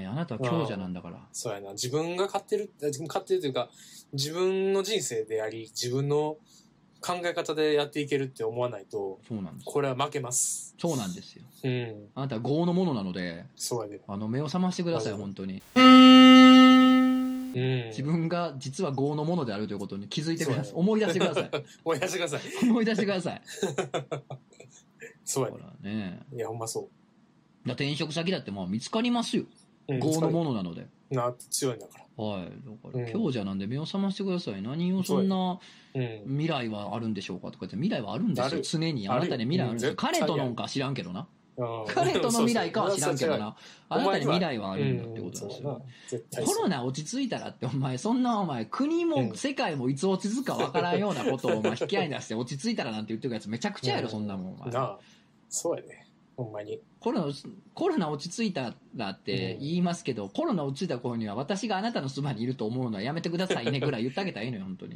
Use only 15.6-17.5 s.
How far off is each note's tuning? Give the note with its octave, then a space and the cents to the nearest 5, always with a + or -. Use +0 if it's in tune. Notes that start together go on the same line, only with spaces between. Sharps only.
C4 -30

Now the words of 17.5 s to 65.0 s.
うん。自分が実は業のものであるということに気づいてください。そう 思い出してください。思い出してください。思い出してください。ほそうやで。らね。いや、ほんまそう。だ転職先だってまあ見つかりますよ。うん業のものなので。な、強いんだから。はい。だから、うん強者なんで目を覚ましてください。何をそんなうん。未来はあるんでしょうかとか言って、未来はあるんですよ。常に。あなたに未来あるんですよ。彼とのんか知らんけどな。うん彼との未来かは知らんけどな。あなたに未来はああるんだってことなんですよ。コロナ落ち着いたらって、お前、そんなお前、国うんも世界もいつ落ち着くかわからんようなことをお前引き合いに出して、落ち着いたらなんて言ってるやつめちゃくちゃやろ、そんなもん。お前。そうやね。ほんまに。コロナ、コロナ落ち着いたらって言いますけど、コロナ落ち着いた頃には私があなたのそばにいると思うのはやめてくださいねぐらい言ってあげたらいいのよ、本当に。